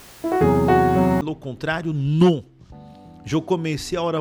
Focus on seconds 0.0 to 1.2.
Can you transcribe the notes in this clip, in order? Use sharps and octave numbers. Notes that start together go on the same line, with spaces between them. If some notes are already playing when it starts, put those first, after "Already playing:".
E4
F#4
E2 C3 F#3 G#4
F#4
C3 F#3